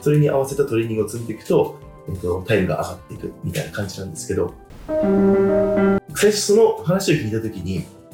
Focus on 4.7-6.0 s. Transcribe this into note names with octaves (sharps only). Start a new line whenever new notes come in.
D#4
G3
G3
G3
D#4
D#4
G3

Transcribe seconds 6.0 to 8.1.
最初その話を聞いたときに、